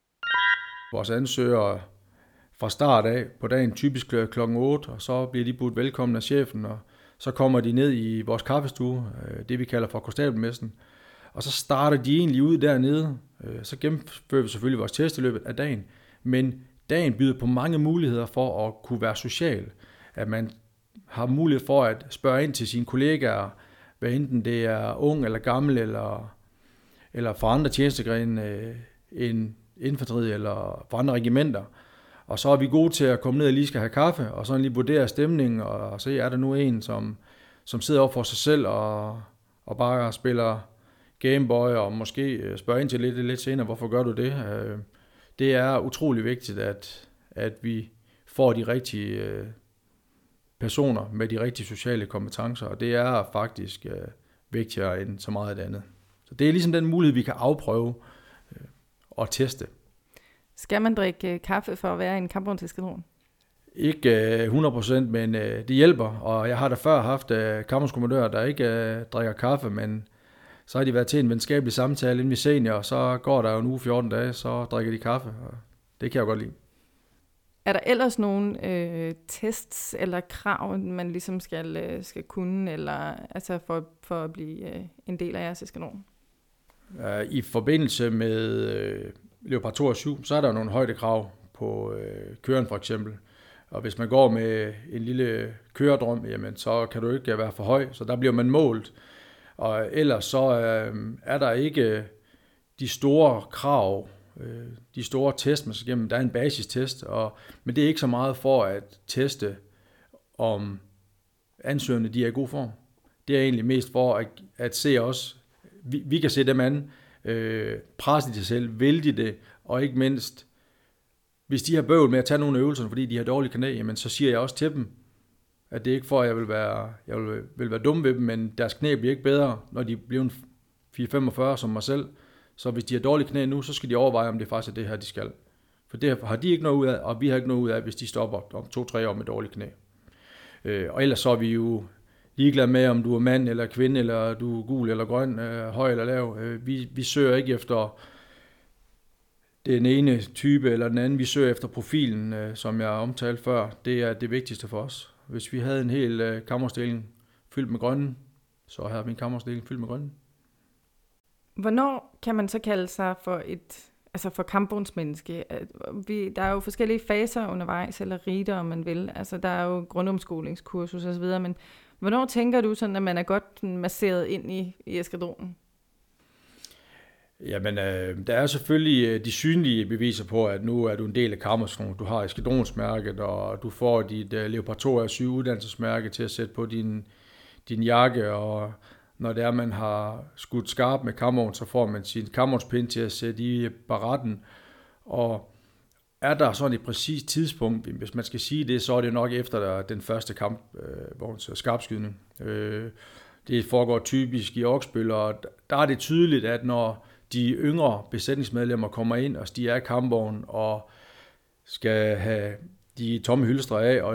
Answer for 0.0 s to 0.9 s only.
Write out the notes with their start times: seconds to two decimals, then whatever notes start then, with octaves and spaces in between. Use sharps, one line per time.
0.23 F6
0.27 A#6
0.30 G6
0.34 B5
0.38 G#6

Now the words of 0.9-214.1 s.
vores ansøgere fra start af på dagen, typisk øh, kl. 8, og så bliver de budt velkommen af chefen, og så kommer de ned i vores kaffestue, øh, det vi kalder for konstabelmessen, og så starter de egentlig ud dernede. Øh, så gennemfører vi selvfølgelig vores test i løbet af dagen. Men dagen byder på mange muligheder for at kunne være social. At man har mulighed for at spørge ind til sine kollegaer, hvad enten det er ung eller gammel eller, eller fra andre tjenestegrene øh, end infanteri eller fra andre regimenter. Og så er vi gode til at komme ned og lige skal have kaffe, og så lige vurdere stemningen, og se, er der nu en, som, som sidder op for sig selv og, og bare spiller Gameboy, og måske øh, spørger ind til lidt, lidt senere, hvorfor gør du det? Øh, det er utrolig vigtigt, at, at vi får de rigtige øh, personer med de rigtige sociale kompetencer, og det er faktisk øh, vigtigere end så meget af det andet. Så det er ligesom den mulighed, vi kan afprøve og teste. Skal man drikke kaffe for at være en kampvognseskadron? Ikke 100%, men det hjælper, og jeg har da før haft kampvognskommandører, der ikke drikker kaffe, men så har de været til en venskabelig samtale inden vi senior, og så går der jo en uge 14 dage, så drikker de kaffe, og det kan jeg godt lide. Er der ellers nogle øh, tests eller krav, man ligesom skal, øh, skal kunne, eller altså for, for at blive øh, en del af jeres eskadron? Øh, I forbindelse med øh, Leopard 2 og 7, så er der nogle højdekrav på øh, køren for eksempel. Og hvis man går med en lille køredrøm, jamen, så kan du ikke være for høj, så der bliver man målt. Og ellers så øh, er der ikke de store krav, øh, de store test, man skal igennem. Der er en basistest, og, men det er ikke så meget for at teste, om ansøgerne de er i god form. Det er egentlig mest for at, at se os. Vi, vi kan se dem an, øh, presse de sig selv, vælge det, og ikke mindst, hvis de har bøvl med at tage nogle øvelser, fordi de har dårlige knæ, jamen, så siger jeg også til dem, at det er ikke for, at jeg vil være, jeg vil, vil være dum ved dem, men deres knæ bliver ikke bedre, når de bliver 4-45 som mig selv. Så hvis de har dårlige knæ nu, så skal de overveje, om det faktisk er det her, de skal. For det har de ikke noget ud af, og vi har ikke noget ud af, hvis de stopper om to-tre år med dårlige knæ. Øh, og ellers så er vi jo ligeglad med, om du er mand eller kvinde, eller du er gul eller grøn, øh, høj eller lav. Øh, vi, vi søger ikke efter den ene type eller den anden. Vi søger efter profilen, øh, som jeg omtalte før. Det er det vigtigste for os. Hvis vi havde en hel øh, kammerstilling fyldt med grønne, så havde vi en kammerstilling fyldt med grønne. Hvornår kan man så kalde sig for et altså for kampvognsmenneske? Øh, vi, der er jo forskellige faser undervejs, eller riter, om man vil. Altså, der er jo grundomskolingskursus osv., men hvornår tænker du sådan, at man er godt masseret ind i, i eskadronen? Jamen, øh, der er selvfølgelig øh, de synlige beviser på, at nu er du en del af kammerskolen. Du har eskadronsmærket, og du får dit øh, uh, Leopard 2 af 7 uddannelsesmærke til at sætte på din, din jakke, og når det er, man har skudt skarp med kammeren, så får man sin kammerspind til at sætte i baretten. Og er der sådan et præcist tidspunkt, hvis man skal sige det, så er det nok efter den første kamp, øh, hvor skarpskydning. Øh, det foregår typisk i Oksbøl, og der er det tydeligt, at når de yngre besætningsmedlemmer kommer ind og stiger af kampvognen og skal have de tomme hylstre af og